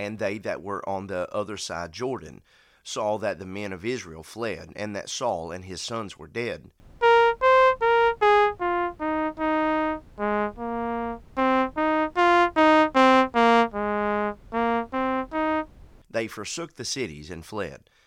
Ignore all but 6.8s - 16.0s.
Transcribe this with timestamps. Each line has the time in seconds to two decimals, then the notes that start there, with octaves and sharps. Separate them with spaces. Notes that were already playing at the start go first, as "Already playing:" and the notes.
7.02 A#4
7.42 C5
7.82 A#4
8.22 G#4
8.61 F4
9.00 D#4
9.40 D#4
10.19 G#3
10.58 A#3
11.37 C4
11.77 D#4
12.17 F4
12.56 D#4
12.95 C4
13.35 A#3
13.74 G#3
14.53 A#3
14.93 C4
15.32 D#4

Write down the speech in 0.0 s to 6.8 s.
and they that were on the other side Jordan, saw that the men of Israel fled, and that Saul and his sons were dead,